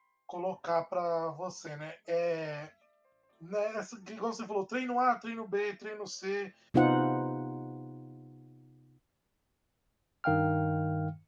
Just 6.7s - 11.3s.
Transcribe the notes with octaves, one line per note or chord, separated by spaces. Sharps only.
C3 B3 D#4 F4 C5 F#5
G2 D#3 F5 G5 F6